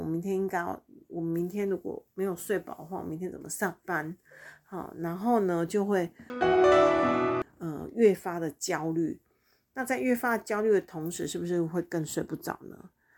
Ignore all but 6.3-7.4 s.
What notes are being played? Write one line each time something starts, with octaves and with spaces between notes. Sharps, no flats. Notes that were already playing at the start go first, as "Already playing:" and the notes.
Already playing: B3
E3 F#4 F#5
D5
D4 E4 E5
B2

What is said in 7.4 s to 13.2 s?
呃越发的焦虑。那在越发焦虑的同时，是不是会更睡不着呢？